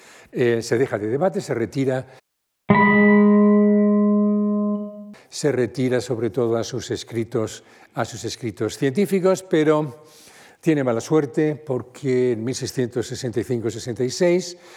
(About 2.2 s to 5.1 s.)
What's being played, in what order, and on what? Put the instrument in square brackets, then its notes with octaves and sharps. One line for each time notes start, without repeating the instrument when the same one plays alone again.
[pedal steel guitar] G#3 B5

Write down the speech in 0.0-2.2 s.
Eh, se deja de debate, se retira,